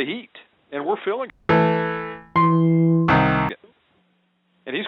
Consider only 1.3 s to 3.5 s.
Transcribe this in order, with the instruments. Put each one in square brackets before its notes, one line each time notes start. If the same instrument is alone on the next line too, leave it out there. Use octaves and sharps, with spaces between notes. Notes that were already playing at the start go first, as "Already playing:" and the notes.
[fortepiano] E3 A3
[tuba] E3 [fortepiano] C6
[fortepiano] C2 D#3